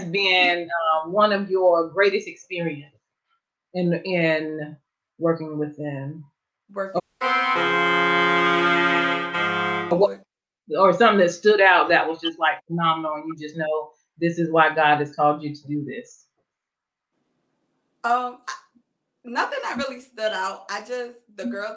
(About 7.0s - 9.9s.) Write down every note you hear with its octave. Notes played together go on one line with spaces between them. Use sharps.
B3 C4
C#3 F3
G#2 F3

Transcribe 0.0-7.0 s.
been um, one of your greatest experience in in working with them? Working